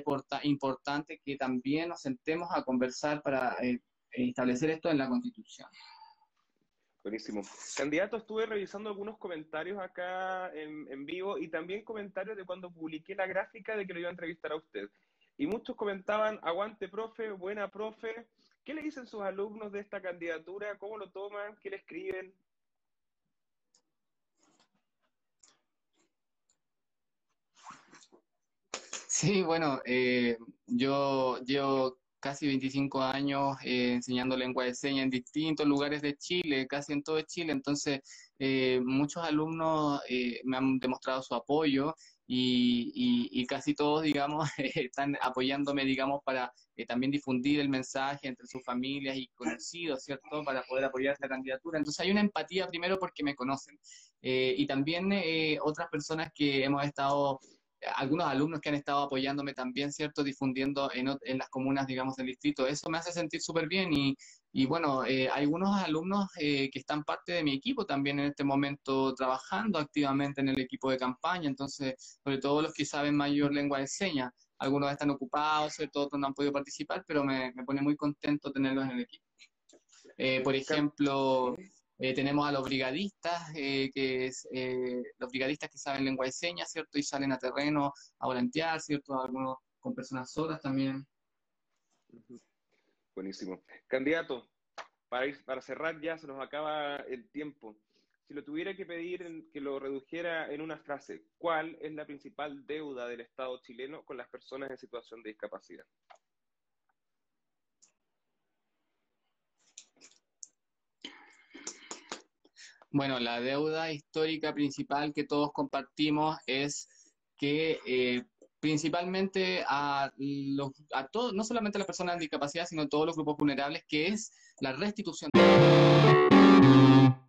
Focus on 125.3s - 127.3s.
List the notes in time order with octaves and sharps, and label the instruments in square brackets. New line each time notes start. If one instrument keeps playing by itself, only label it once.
[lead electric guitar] G3 D4 [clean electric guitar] F4 A#4 C5
[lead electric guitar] D3 E4
[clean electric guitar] F#4 A4
[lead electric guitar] G3 [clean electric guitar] C#4 F#4 G#4
[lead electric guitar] C3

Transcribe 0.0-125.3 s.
es importante que también nos sentemos a conversar para establecer esto en la Constitución. Buenísimo. Candidato, estuve revisando algunos comentarios acá en, vivo y también comentarios de cuando publiqué la gráfica de que lo iba a entrevistar a usted. Y muchos comentaban, aguante, profe, buena, profe. ¿Qué le dicen sus alumnos de esta candidatura? ¿Cómo lo toman? ¿Qué le escriben? Sí, bueno, eh, yo, yo casi 25 años eh, enseñando lengua de señas en distintos lugares de Chile, casi en todo Chile. Entonces, eh, muchos alumnos eh, me han demostrado su apoyo y, casi todos, digamos, están apoyándome, digamos, para también difundir el mensaje entre sus familias y conocidos, ¿cierto? Para poder apoyar esta candidatura. Entonces, hay una empatía primero porque me conocen. y también otras personas que hemos estado algunos alumnos que han estado apoyándome también, ¿cierto? Difundiendo en, en las comunas, digamos, del distrito. Eso me hace sentir súper bien y, y, bueno, eh, algunos alumnos eh, que están parte de mi equipo también en este momento trabajando activamente en el equipo de campaña, entonces, sobre todo los que saben mayor lengua de señas. Algunos están ocupados, ¿cierto? Otros no han podido participar, pero me, me pone muy contento tenerlos en el equipo. Eh, por ejemplo, eh, tenemos a los brigadistas, eh, que es, eh, los brigadistas que saben lengua de señas, ¿cierto? Y salen a terreno a volantear, ¿cierto? Algunos con personas sordas también. Buenísimo. Candidato, para, ir, para cerrar ya se nos acaba el tiempo. Si lo tuviera que pedir que lo redujera en una frase, ¿cuál es la principal deuda del Estado chileno con las personas en situación de discapacidad? Bueno, la deuda histórica principal que todos compartimos es que eh, principalmente a, los, a todos, no solamente a las personas con discapacidad, sino a todos los grupos vulnerables, que es la restitución